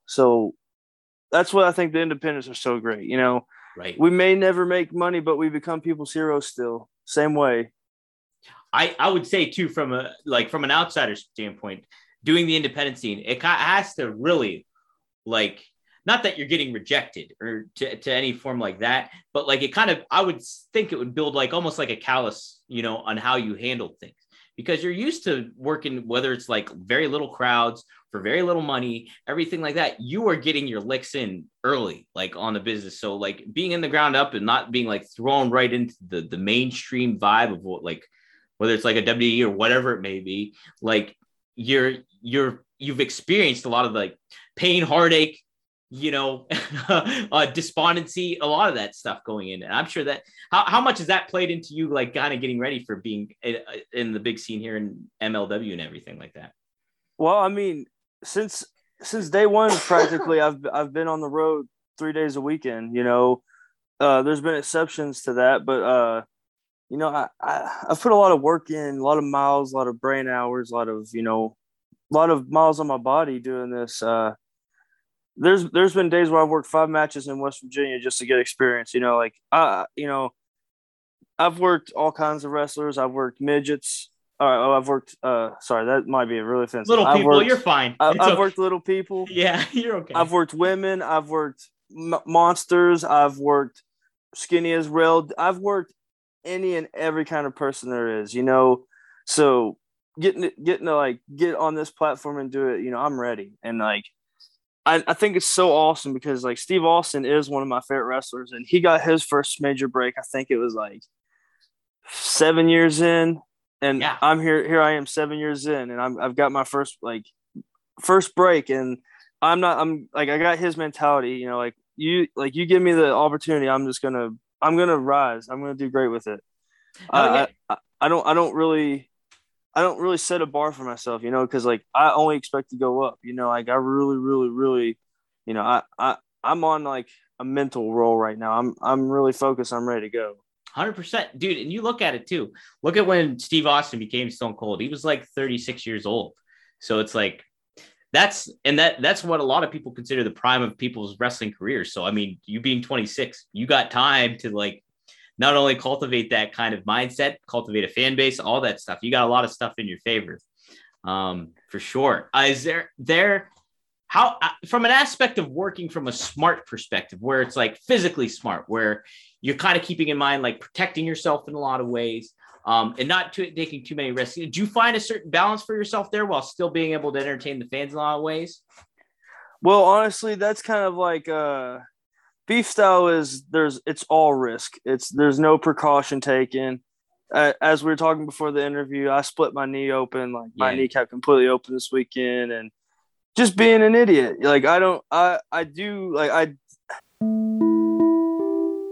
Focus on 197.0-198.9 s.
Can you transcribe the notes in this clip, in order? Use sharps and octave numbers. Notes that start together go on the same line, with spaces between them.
A3
E4
E4
G4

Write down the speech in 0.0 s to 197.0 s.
So that's what I think the independents are so great. You know, right? We may never make money, but we become people's heroes still. Same way. I I would say too, from a like from an outsider standpoint, doing the independent scene, it has to really like not that you're getting rejected or to, to any form like that, but like it kind of I would think it would build like almost like a callus, you know, on how you handle things because you're used to working whether it's like very little crowds for very little money everything like that you are getting your licks in early like on the business. So like being in the ground up and not being like thrown right into the the mainstream vibe of what like whether it's like a WWE or whatever it may be like you're you're you've experienced a lot of like pain heartache you know, uh, despondency, a lot of that stuff going in. And I'm sure that how, how much has that played into you, like kind of getting ready for being in, in the big scene here in MLW and everything like that? Well, I mean, since since day one, practically, I've I've been on the road three days a weekend. You know, uh, there's been exceptions to that, but uh, you know, I, I I've put a lot of work in, a lot of miles, a lot of brain hours, a lot of you know, a lot of miles on my body doing this. Uh, there's there's been days where I've worked five matches in West Virginia just to get experience. You know, like uh, you know, I've worked all kinds of wrestlers. I've worked midgets. Uh, oh, I've worked. Uh, sorry, that might be a really offensive. Little people, worked, you're fine. I, have okay. worked little people. Yeah, you're okay. I've worked women. I've worked m- monsters. I've worked skinny as rail. I've worked any and every kind of person there is. You know, so getting getting to like get on this platform and do it. You know, I'm ready and like I, I think it's so awesome because like Steve Austin is one of my favorite wrestlers, and he got his first major break. I think it was like seven years in, and yeah. I'm here. Here I am, seven years in, and I'm I've got my first like first break, and I'm not. I'm like I got his mentality. You know, like you like you give me the opportunity, I'm just gonna I'm gonna rise. I'm gonna do great with it. Oh, yeah. I, I don't I don't really I don't really set a bar for myself, you know, because like I only expect to go up, you know, like I really, really, really, you know, I, I I'm on like a mental roll right now. I'm I'm really focused. I'm ready to go. Hundred percent, dude. And you look at it too. Look at when Steve Austin became Stone Cold. He was like 36 years old. So it's like that's and that that's what a lot of people consider the prime of people's wrestling careers. So I mean, you being 26, you got time to like not only cultivate that kind of mindset, cultivate a fan base, all that stuff. You got a lot of stuff in your favor, um, for sure. Uh, is there there how uh, from an aspect of working from a smart perspective, where it's like physically smart, where you're kind of keeping in mind like protecting yourself in a lot of ways. Um, and not too, taking too many risks. Do you find a certain balance for yourself there while still being able to entertain the fans in a lot of ways? Well, honestly, that's kind of like uh, beef style is there's it's all risk. It's there's no precaution taken. Uh, as we were talking before the interview, I split my knee open, like my yeah. kneecap completely open this weekend, and just being an idiot. Like I don't, I I do like I,